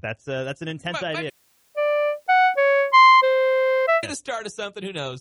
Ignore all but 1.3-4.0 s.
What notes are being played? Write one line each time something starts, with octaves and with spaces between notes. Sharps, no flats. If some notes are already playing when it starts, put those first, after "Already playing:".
D5
F#5
C#5
C6
C5
E5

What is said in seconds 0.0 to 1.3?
That's uh, that's an intense might, might idea.